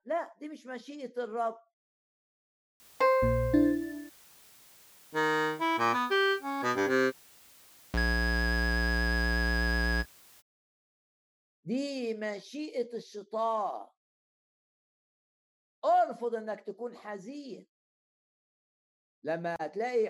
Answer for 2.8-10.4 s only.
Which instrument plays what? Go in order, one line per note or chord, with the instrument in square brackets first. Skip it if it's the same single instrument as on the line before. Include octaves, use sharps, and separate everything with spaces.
[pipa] C5
[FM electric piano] A#1 A#2
D4 E4 A6
[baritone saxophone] D#3
E4
A#2
B3
G4
C#4
B2
G2
C3
[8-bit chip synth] A#1 G#6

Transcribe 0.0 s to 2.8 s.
لا دي مش مشيئة الرب.